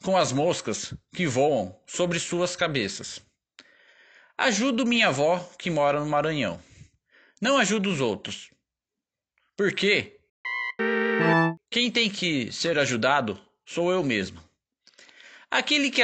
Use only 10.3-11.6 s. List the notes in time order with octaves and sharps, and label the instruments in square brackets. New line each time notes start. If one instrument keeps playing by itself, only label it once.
[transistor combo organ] B5 C6
A3 G4 A#4
[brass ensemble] E3 A5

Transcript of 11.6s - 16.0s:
quem tem que ser ajudado sou eu mesmo. Aquele que